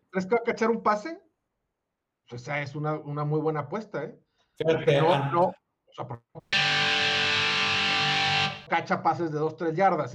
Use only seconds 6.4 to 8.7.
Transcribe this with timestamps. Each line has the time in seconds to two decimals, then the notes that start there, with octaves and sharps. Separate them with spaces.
6.54 D3 G3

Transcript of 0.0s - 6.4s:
¿Crees que va a cachar un pase? Pues esa es una, una muy buena apuesta, ¿eh? Fíjate, no, no, o sea, no